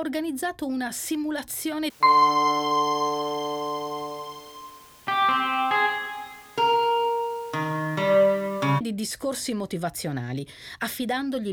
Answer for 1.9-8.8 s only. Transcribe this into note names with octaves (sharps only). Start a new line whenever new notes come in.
D3 C6
G4
C4
G#4
A#4
D#3
G3
C#3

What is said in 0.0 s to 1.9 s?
organizzato una simulazione